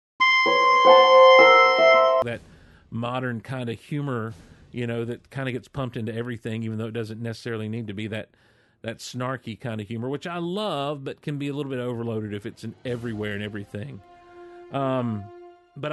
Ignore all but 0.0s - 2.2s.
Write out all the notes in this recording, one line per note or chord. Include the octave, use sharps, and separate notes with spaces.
C6
B4 C#5
C5 F#5 A5
A#4 E6
E5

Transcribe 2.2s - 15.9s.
that modern kind of humor you know, that kind of gets pumped into everything, even though it doesn't necessarily need to be that that snarky kind of humor, which I love, but can be a little bit overloaded if it's in everywhere and everything. Um, but